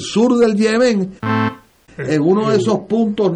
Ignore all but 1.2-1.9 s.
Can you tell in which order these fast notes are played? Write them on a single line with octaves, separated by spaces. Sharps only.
A2 C4 A3